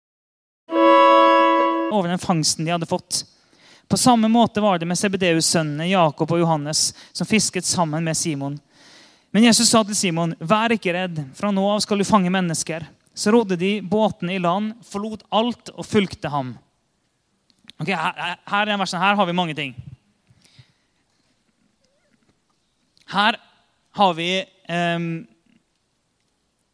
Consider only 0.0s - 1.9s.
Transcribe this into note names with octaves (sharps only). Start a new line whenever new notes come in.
E4 C#5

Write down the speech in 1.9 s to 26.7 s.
over den fangsten de hadde fått. På samme måte var det med Sebedeus-sønnene Jakob og Johannes, som fisket sammen med Simon. Men Jesus sa til Simon, 'Vær ikke redd. Fra nå av skal du fange mennesker.' Så rodde de båtene i land, forlot alt og fulgte ham. Ok, her, her, her har vi mange ting. Her har vi um,